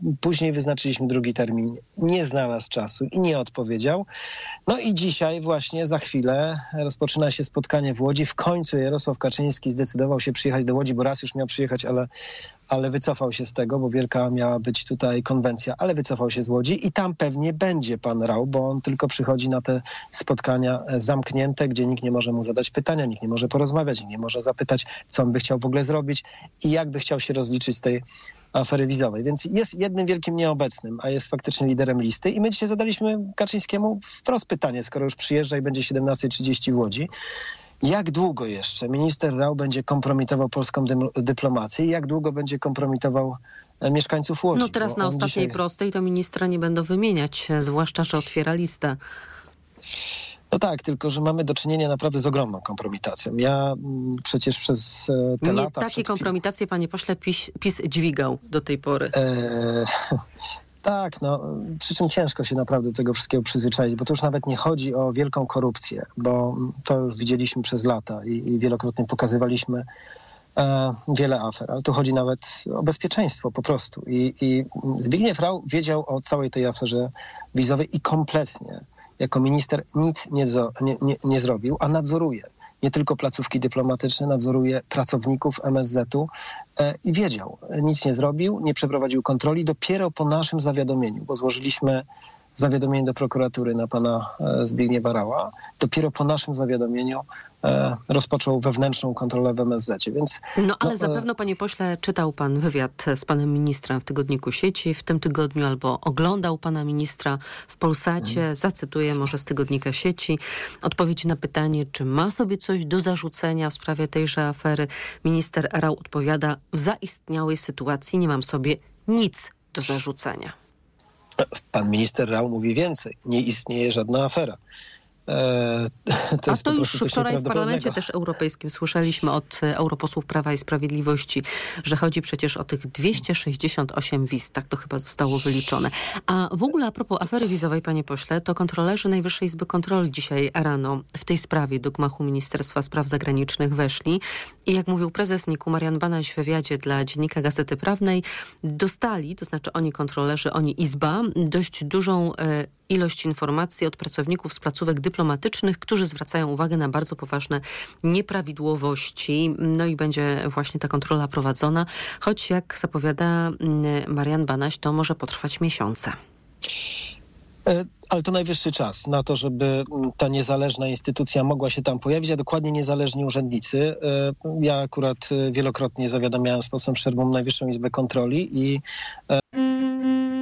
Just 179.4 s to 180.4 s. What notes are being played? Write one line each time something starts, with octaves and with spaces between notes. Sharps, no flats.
C4
C4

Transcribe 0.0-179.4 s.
Później wyznaczyliśmy drugi termin. Nie znalazł czasu i nie odpowiedział. No i dzisiaj właśnie za chwilę rozpoczyna się spotkanie w Łodzi. W końcu Jarosław Kaczyński zdecydował się przyjechać do Łodzi, bo raz już miał przyjechać, ale ale wycofał się z tego, bo wielka miała być tutaj konwencja, ale wycofał się z Łodzi i tam pewnie będzie pan Rał, bo on tylko przychodzi na te spotkania zamknięte, gdzie nikt nie może mu zadać pytania, nikt nie może porozmawiać, nikt nie może zapytać, co on by chciał w ogóle zrobić i jak by chciał się rozliczyć z tej afery wizowej. Więc jest jednym wielkim nieobecnym, a jest faktycznie liderem listy i my dzisiaj zadaliśmy Kaczyńskiemu wprost pytanie, skoro już przyjeżdża i będzie 17.30 w Łodzi, jak długo jeszcze minister Rał będzie kompromitował polską dyplomację i jak długo będzie kompromitował e, mieszkańców Łodzi? No teraz na ostatniej dzisiaj... prostej to ministra nie będą wymieniać, e, zwłaszcza, że otwiera listę. No tak, tylko że mamy do czynienia naprawdę z ogromną kompromitacją. Ja m, przecież przez e, te nie lata... takie kompromitacje, panie pośle, PiS, PiS dźwigał do tej pory. E, tak, no przy czym ciężko się naprawdę do tego wszystkiego przyzwyczaić, bo to już nawet nie chodzi o wielką korupcję, bo to już widzieliśmy przez lata i, i wielokrotnie pokazywaliśmy e, wiele afer, ale tu chodzi nawet o bezpieczeństwo po prostu. I, i Zbigniew Rau wiedział o całej tej aferze wizowej i kompletnie jako minister nic nie, nie, nie, nie zrobił, a nadzoruje. Nie tylko placówki dyplomatyczne, nadzoruje pracowników MSZ-u e, i wiedział, nic nie zrobił, nie przeprowadził kontroli. Dopiero po naszym zawiadomieniu, bo złożyliśmy zawiadomienie do prokuratury na pana e, Zbigniewa Rała. Dopiero po naszym zawiadomieniu e, rozpoczął wewnętrzną kontrolę w MSZ. Więc, no ale no, zapewne, panie pośle, czytał pan wywiad z panem ministrem w tygodniku sieci w tym tygodniu albo oglądał pana ministra w Polsacie. Hmm. Zacytuję może z tygodnika sieci. Odpowiedź na pytanie, czy ma sobie coś do zarzucenia w sprawie tejże afery. Minister Rał odpowiada, w zaistniałej sytuacji nie mam sobie nic do zarzucenia. Pan minister Rał mówi więcej. Nie istnieje żadna afera. E, to A to już wczoraj w Parlamencie też Europejskim słyszeliśmy od e, europosłów Prawa i Sprawiedliwości, że chodzi przecież o tych 268 wiz. Tak to chyba zostało wyliczone. A w ogóle a propos afery wizowej, panie pośle, to kontrolerzy Najwyższej Izby Kontroli dzisiaj rano w tej sprawie do gmachu Ministerstwa Spraw Zagranicznych weszli i jak mówił prezes Niku Marian Banaś w wywiadzie dla Dziennika Gazety Prawnej, dostali, to znaczy oni kontrolerzy, oni Izba, dość dużą e, ilość informacji od pracowników z placówek dyplomatycznych, którzy zwracają uwagę na bardzo poważne nieprawidłowości. No i będzie właśnie ta kontrola prowadzona, choć jak zapowiada mm, Marian Banaś, to może potrwać miesiące. E, ale to najwyższy czas na to, żeby mm, ta niezależna instytucja mogła się tam pojawić, a dokładnie niezależni urzędnicy. E, ja akurat e, wielokrotnie zawiadamiałem z posłem Szerbą Najwyższą Izbę Kontroli i